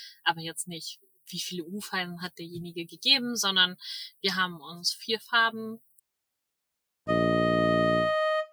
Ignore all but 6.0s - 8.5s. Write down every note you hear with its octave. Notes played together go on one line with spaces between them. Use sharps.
A#1 D#5